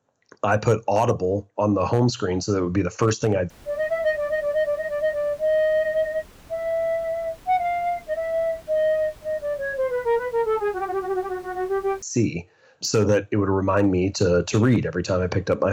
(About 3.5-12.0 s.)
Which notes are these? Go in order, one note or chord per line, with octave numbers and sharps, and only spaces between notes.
D5
D#5
E5
D#5
D5
D#5
D5
D#5
D5
D#5
D5
D#5
D5
D#5
E5
F#5
F5
D#5
E5
D#5
D#5
D5
C#5
C5
B4
A#4
B4
A#4
A4
G#4
F#4
G4
F#4
G4
F#4
G4
F#4
G4
F#4
F#4
F#4
G4
G4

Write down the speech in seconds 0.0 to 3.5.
I put Audible on the home screen so that would be the first thing I'd